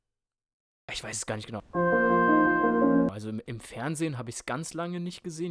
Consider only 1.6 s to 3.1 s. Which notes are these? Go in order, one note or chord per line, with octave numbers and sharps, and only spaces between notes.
F3 C5
A#3
F3
D#4
F3
A#3
C#4